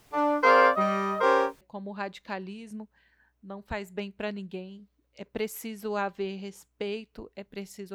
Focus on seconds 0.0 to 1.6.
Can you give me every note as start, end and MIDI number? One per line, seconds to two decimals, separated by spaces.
0.13 0.38 62
0.43 0.69 60
0.43 0.69 68
0.43 0.69 70
0.43 0.69 72
0.43 0.69 74
0.43 0.69 77
0.77 1.16 55
0.77 1.16 75
1.21 1.45 61
1.21 1.45 67
1.21 1.45 70
1.21 1.45 72